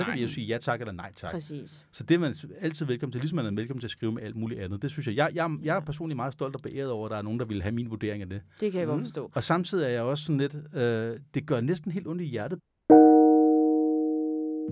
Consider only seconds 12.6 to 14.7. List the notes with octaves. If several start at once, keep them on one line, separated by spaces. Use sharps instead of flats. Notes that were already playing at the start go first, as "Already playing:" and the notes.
D#4 A#4 F#5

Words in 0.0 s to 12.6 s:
Så kan Nej. vi jo sige ja tak eller nej tak. præcis. Så det er man altid velkommen til, ligesom man er velkommen til at skrive med alt muligt andet. Det synes jeg. Jeg, jeg, jeg er personligt meget stolt og beæret over, at der er nogen, der vil have min vurdering af det. Det kan jeg Mm. godt forstå. Og samtidig er jeg også sådan lidt, øh, det gør næsten helt ondt i hjertet